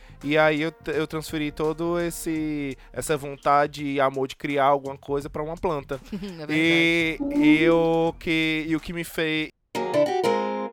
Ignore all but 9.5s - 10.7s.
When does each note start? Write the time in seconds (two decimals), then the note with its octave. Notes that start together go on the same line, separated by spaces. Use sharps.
9.75 D#2 F#3 A#3 G#4
9.94 D3 D4 E4
10.06 F#4 G4
10.24 G#3 C4 F4 A#4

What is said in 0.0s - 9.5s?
E aí eu, eu transferi todo esse essa vontade e amor de criar alguma coisa para uma planta. é e, e, o que, e o que me fez.